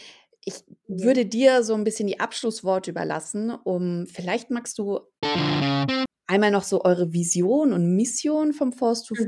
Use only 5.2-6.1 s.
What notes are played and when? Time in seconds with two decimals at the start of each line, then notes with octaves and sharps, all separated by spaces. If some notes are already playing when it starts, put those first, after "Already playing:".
5.23 D4 A4
5.35 D3 F3
5.61 C#3
5.89 C4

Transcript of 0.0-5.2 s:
Ich würde dir so ein bisschen die Abschlussworte überlassen, um vielleicht magst du